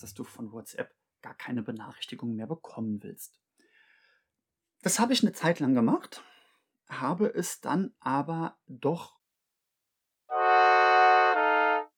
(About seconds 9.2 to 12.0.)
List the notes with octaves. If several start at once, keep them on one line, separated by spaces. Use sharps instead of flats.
F#4 A4 C5 D#5 F#5
D#4 A4 F5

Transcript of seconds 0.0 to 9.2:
dass du von WhatsApp gar keine Benachrichtigung mehr bekommen willst. Das habe ich eine Zeit lang gemacht, habe es dann aber doch